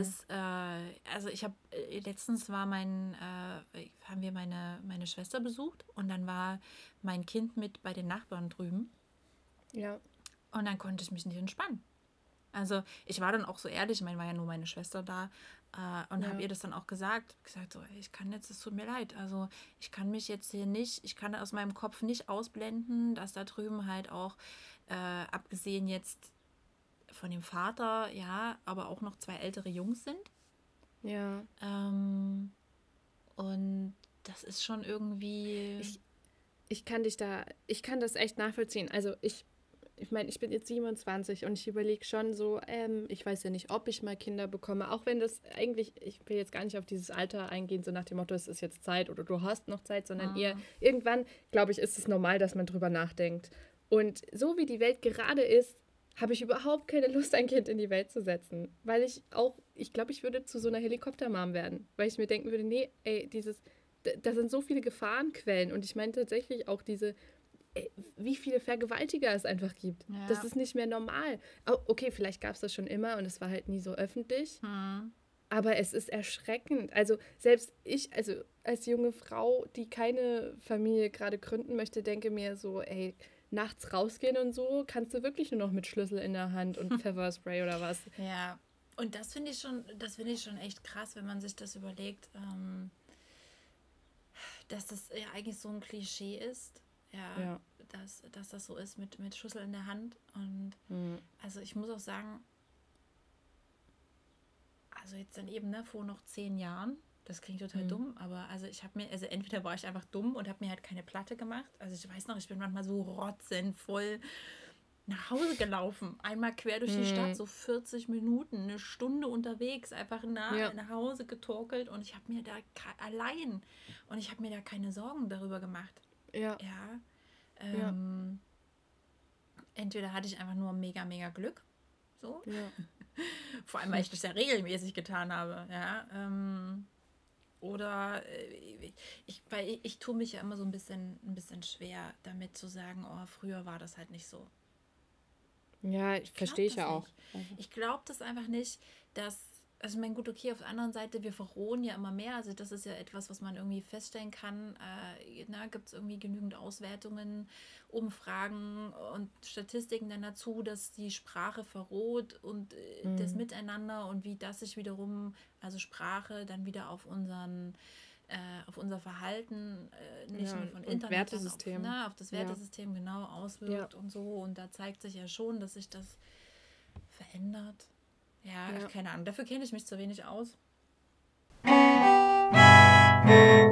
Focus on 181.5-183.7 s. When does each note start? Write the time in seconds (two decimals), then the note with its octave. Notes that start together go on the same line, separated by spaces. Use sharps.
181.65 B3 C#4
182.02 G4
182.52 G2 B2 E5 G#5 B5
183.23 G#2 B2 A3 A#6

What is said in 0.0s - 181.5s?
ist, äh, also ich habe äh, letztens war mein, äh, haben wir meine, meine Schwester besucht und dann war mein Kind mit bei den Nachbarn drüben. Ja. Und dann konnte ich mich nicht entspannen. Also ich war dann auch so ehrlich, ich meine, war ja nur meine Schwester da äh, und ja. habe ihr das dann auch gesagt. Gesagt so, ich kann jetzt, es tut mir leid. Also ich kann mich jetzt hier nicht, ich kann aus meinem Kopf nicht ausblenden, dass da drüben halt auch, äh, abgesehen jetzt von dem Vater, ja, aber auch noch zwei ältere Jungs sind. Ja. Ähm, und das ist schon irgendwie. Ich, ich kann dich da, ich kann das echt nachvollziehen. Also ich ich meine, ich bin jetzt 27 und ich überlege schon so, ähm, ich weiß ja nicht, ob ich mal Kinder bekomme, auch wenn das eigentlich, ich will jetzt gar nicht auf dieses Alter eingehen, so nach dem Motto, es ist jetzt Zeit oder du hast noch Zeit, sondern ah. eher irgendwann, glaube ich, ist es normal, dass man drüber nachdenkt. Und so wie die Welt gerade ist, habe ich überhaupt keine Lust, ein Kind in die Welt zu setzen. Weil ich auch, ich glaube, ich würde zu so einer Helikoptermam werden. Weil ich mir denken würde, nee, ey, dieses, da sind so viele Gefahrenquellen. Und ich meine tatsächlich auch diese wie viele Vergewaltiger es einfach gibt. Ja. Das ist nicht mehr normal. Okay, vielleicht gab es das schon immer und es war halt nie so öffentlich. Hm. Aber es ist erschreckend. Also selbst ich, also als junge Frau, die keine Familie gerade gründen möchte, denke mir so, ey, nachts rausgehen und so, kannst du wirklich nur noch mit Schlüssel in der Hand und Pfefferspray oder was. Ja, und das finde ich schon, das finde ich schon echt krass, wenn man sich das überlegt, ähm, dass das ja eigentlich so ein Klischee ist ja, ja. Dass, dass das so ist mit, mit Schüssel in der Hand. Und mhm. also ich muss auch sagen, also jetzt dann eben, ne, vor noch zehn Jahren, das klingt total mhm. dumm, aber also ich habe mir, also entweder war ich einfach dumm und habe mir halt keine Platte gemacht. Also ich weiß noch, ich bin manchmal so rotzenvoll nach Hause gelaufen. Einmal quer durch die mhm. Stadt, so 40 Minuten, eine Stunde unterwegs, einfach nach, ja. nach Hause getorkelt und ich habe mir da allein und ich habe mir da keine Sorgen darüber gemacht. Ja. Ja. Ähm, ja. Entweder hatte ich einfach nur mega, mega Glück. So. Ja. Vor allem, weil ich das ja regelmäßig getan habe. Ja. Ähm, oder äh, ich, weil ich, ich tue mich ja immer so ein bisschen, ein bisschen schwer damit zu sagen, oh, früher war das halt nicht so. Ja, ich verstehe ich ja auch. Nicht. Ich glaube das einfach nicht, dass also mein gut, okay, auf der anderen Seite, wir verrohen ja immer mehr. Also das ist ja etwas, was man irgendwie feststellen kann. Äh, Gibt es irgendwie genügend Auswertungen, Umfragen und Statistiken dann dazu, dass die Sprache verroht und äh, mhm. das Miteinander und wie das sich wiederum, also Sprache, dann wieder auf unseren äh, auf unser Verhalten, äh, nicht ja, nur von Internet, Wertesystem. Auf, ne, auf das Wertesystem ja. genau auswirkt ja. und so. Und da zeigt sich ja schon, dass sich das verändert. Ja, ja. keine Ahnung. Dafür kenne ich mich zu wenig aus.